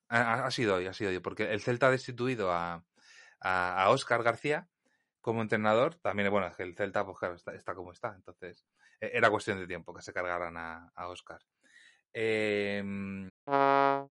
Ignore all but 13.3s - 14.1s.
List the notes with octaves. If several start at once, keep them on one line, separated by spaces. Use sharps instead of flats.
C#3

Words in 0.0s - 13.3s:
Ha, ha, sido hoy, ha sido hoy. Porque el Celta ha destituido a, a, a Oscar García como entrenador. También, bueno, es que el Celta, pues claro, está, está como está. Entonces, eh, era cuestión de tiempo que se cargaran a, a Oscar. Eh,